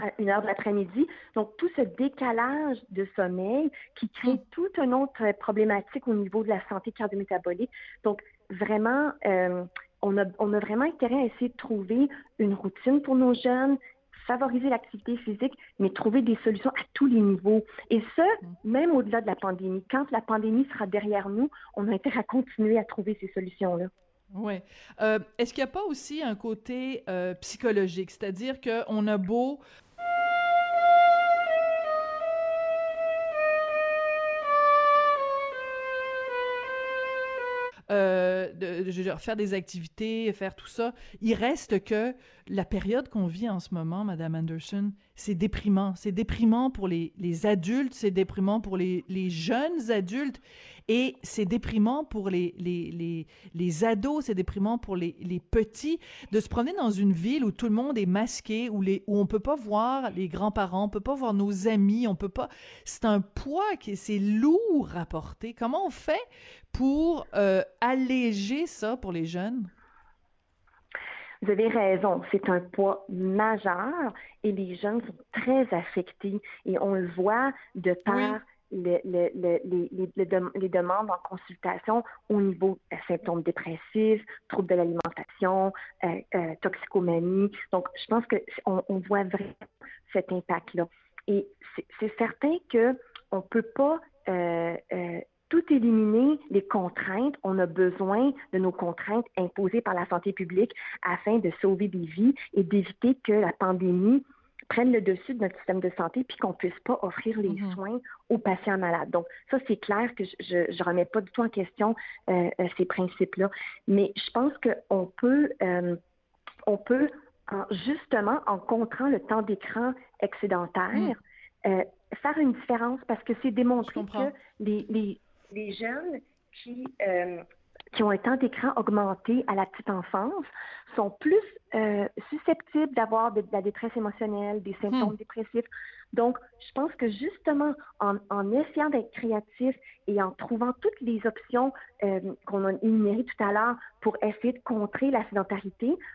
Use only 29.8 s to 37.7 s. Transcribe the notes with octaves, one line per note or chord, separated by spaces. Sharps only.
F5
F5
E5
D#5
E5
E5
D#5
D#5
D5
C#5
C5
B4
C5
B4